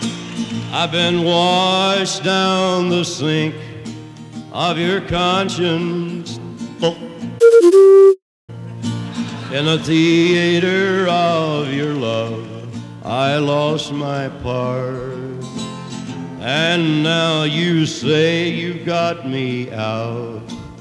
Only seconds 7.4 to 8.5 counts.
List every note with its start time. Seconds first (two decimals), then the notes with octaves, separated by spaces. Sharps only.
7.41 A#4
7.51 A#4
7.62 F4
7.72 G4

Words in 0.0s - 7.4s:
I've been washed down the sink of your conscience